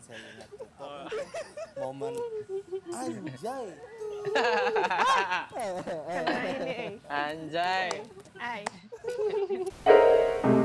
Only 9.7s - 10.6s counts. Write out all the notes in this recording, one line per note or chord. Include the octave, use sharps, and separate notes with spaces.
A#4 C5 C#5 D#5 E5 F#5
C3 G#3 A3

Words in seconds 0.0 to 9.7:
saya ingat. tuh. Pokoknya Momen anjay. Anjay. Ay.